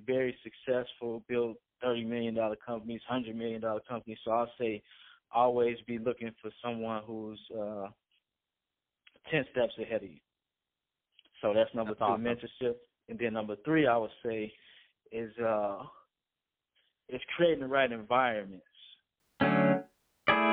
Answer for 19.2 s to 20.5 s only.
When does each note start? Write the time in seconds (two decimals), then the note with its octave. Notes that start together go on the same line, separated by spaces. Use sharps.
19.41 D3 F#3 A3 C#4
20.28 A3 E4 G#4 D5